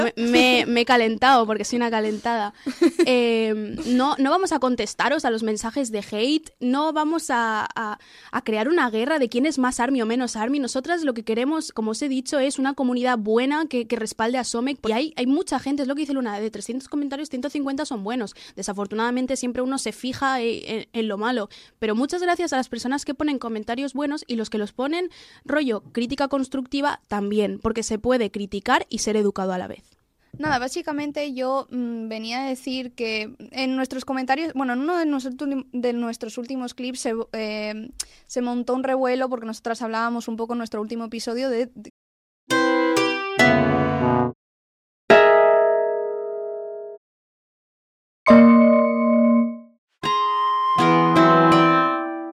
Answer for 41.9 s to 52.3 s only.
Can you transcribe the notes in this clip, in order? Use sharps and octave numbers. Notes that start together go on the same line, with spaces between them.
C4 E4 B4 C5
G4
C#2 F#2 D3 A#3 B3 E5
B2
G#4 A#4 D#5 E5
A#3 D5 D#5 C6 C#7
G#4 A#5 C6
E3 B3 G#4 A#4
F#3 C4 E4
D5 G5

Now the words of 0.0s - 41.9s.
me, me- me he calentado porque soy una calentada. Eh, no, no vamos a contestaros a los mensajes de hate, no vamos a, a- a crear una guerra de quién es más Army o menos Army. Nosotras lo que queremos, como os he dicho, es una comunidad buena que, que respalde a Somek. Y hay, hay mucha gente, es lo que dice Luna, de 300 comentarios, 150 son buenos. Desafortunadamente siempre uno se fija en, en- en lo malo. Pero muchas gracias a las personas que ponen comentarios buenos y los que los ponen, rollo, crítica constructiva también, porque se puede criticar y ser educado a la vez. Nada, básicamente yo mm, venía a decir que en nuestros comentarios, bueno, en uno de, nuestros de nuestros últimos clips se, eh, se montó un revuelo porque nosotras hablábamos un poco en nuestro último episodio de, de